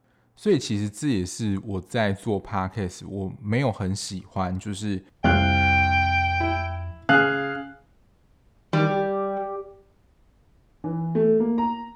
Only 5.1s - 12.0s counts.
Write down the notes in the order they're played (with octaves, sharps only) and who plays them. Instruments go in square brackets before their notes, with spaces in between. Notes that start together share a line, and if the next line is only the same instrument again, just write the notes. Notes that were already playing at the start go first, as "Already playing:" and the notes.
[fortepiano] C2 F5 F#6 [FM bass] F2 [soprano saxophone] G5
[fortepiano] E4
[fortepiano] C#3 [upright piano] G#4 F5 F#6
[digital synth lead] D#3 [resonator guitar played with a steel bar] G3
[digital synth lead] G4
[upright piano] E3
A3
A#3
A#5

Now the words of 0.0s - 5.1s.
所以其实这也是我在做 podcast，我没有很喜欢，就是。